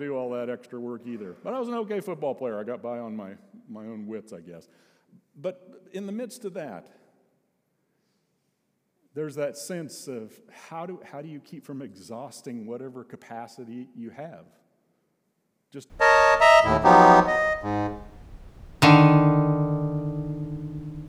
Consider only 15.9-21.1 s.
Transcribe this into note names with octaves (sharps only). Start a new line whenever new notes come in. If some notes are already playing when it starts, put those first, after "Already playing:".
A#4 C#5 D#5 A5
D#5 E5 A#5
D#2 A2 E4
F3 F#3 B3 D#4 G4
D#5
G#2
D3 D#3